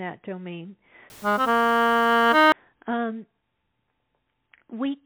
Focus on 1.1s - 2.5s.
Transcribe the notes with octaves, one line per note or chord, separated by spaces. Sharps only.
G#3
C4
A#3
D#4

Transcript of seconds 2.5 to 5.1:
Um, we